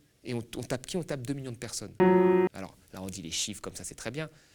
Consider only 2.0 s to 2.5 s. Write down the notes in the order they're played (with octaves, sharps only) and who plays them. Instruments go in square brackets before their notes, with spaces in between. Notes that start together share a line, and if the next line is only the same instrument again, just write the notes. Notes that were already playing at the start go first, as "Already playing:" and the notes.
Already playing: [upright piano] F3 F#3